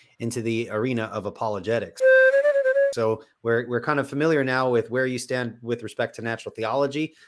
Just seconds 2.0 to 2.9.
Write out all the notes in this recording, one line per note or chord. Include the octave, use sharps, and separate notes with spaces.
C5
C#5
D5
C#5
C5
C#5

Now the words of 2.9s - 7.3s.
So we're we're kind of familiar now with where you stand with respect to natural theology.